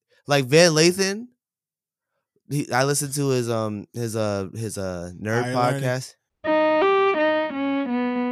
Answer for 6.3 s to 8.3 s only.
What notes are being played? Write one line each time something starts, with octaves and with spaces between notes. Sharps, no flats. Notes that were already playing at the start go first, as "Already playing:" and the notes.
D#4
G4
D#4
C#4
B3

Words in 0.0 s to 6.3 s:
like Van Lathan. He, I listened to his um his uh his uh nerd podcast.